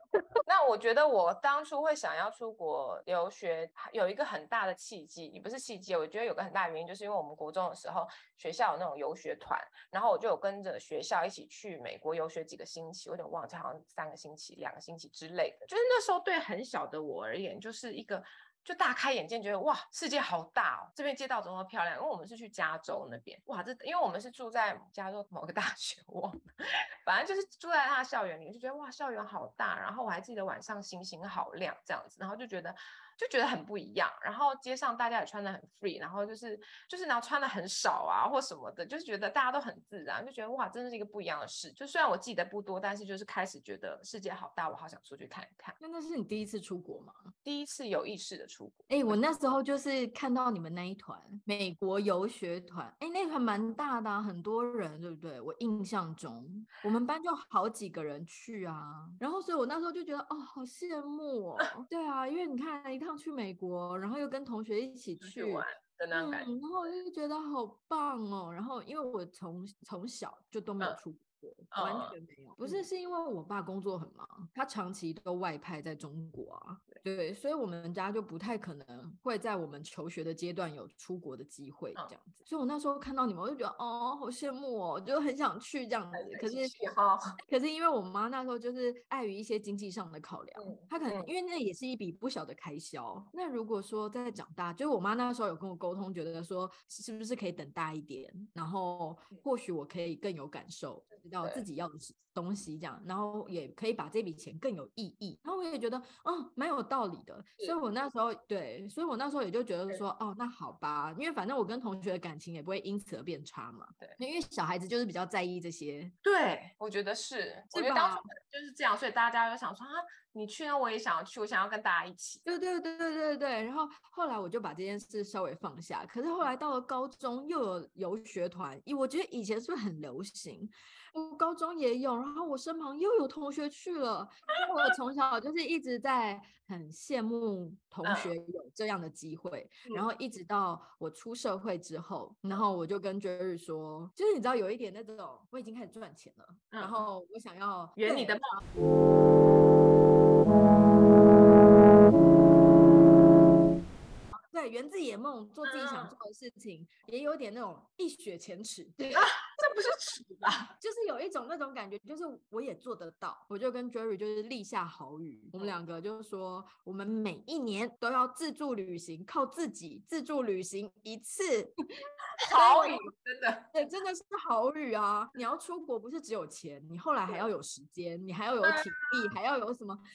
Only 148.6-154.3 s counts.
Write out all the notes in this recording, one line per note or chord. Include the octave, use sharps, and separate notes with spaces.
D#3 G3 C4 F4 A4
A2 E3 G#3
D3 F3 G#3 C#4 E4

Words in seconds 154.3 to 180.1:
对，圆自己的梦，做自己想做的事情，嗯、也有点那种一雪前耻。对 啊这不是耻吧？就是有一种那种感觉，就是我也做得到。我就跟 Jerry 就是立下豪语，我们两个就是说，我们每一年都要自助旅行，靠自己自助旅行一次。豪语，真的，对，真的是好雨啊！你要出国，不是只有钱，你后来还要有时间，你还要有体力，还要有什么？